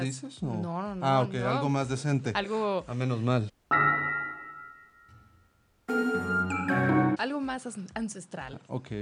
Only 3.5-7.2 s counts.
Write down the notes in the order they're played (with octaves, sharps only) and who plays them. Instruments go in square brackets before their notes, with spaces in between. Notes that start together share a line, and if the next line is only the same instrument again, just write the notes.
[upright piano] E6 F6 A#6 B6
[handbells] B3 C4 A4 [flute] F6
[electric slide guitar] F#2
[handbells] C#4 [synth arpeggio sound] E6 D7
[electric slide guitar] G2 C3 [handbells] C#4 C#5 F#5 [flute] F#4 [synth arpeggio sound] G6
[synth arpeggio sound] D#4 [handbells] F#5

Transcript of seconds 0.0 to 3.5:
dices? No. no, no, no. Ah, ok, no. algo más decente. Algo, A menos mal.